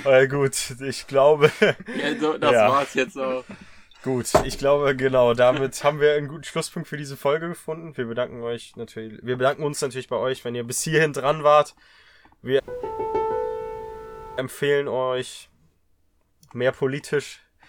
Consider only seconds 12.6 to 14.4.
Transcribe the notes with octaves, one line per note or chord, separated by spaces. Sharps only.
B4
A4
A4
A4
B4